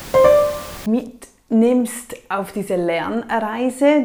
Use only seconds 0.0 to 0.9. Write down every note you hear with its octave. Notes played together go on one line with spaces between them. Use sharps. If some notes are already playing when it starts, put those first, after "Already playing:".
C5
D5